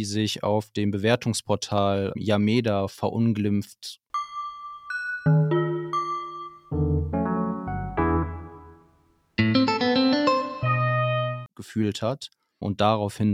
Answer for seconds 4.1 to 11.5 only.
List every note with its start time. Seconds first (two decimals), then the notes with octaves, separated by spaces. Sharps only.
4.14 D6
4.90 F#6
5.26 D#3
5.51 F4
5.93 D6
6.72 E2 D3 D#3
7.13 F3 A3 C#4
7.26 F#3
7.67 G1 F#5
7.97 E2 E3 D4 E4 G#4
9.39 A2
9.55 C4
9.68 A4
9.81 B3
9.96 C4
10.13 D4
10.27 C5
10.62 B2 D#5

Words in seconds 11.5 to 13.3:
gefühlt hat und daraufhin